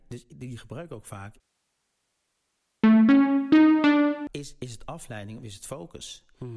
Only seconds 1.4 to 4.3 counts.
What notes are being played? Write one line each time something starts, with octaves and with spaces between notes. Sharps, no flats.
A3
C#4
D#4
D4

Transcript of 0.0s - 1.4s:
Dus die gebruik ik ook vaak.